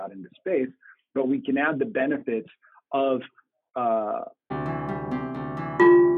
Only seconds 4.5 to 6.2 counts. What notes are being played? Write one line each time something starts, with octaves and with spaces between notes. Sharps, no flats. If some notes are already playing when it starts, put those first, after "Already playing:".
Already playing: D2 C3 G3
E3
G3
C3
D2
E3
G3 F4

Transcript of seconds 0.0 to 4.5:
out into space, but we can add the benefits of uh,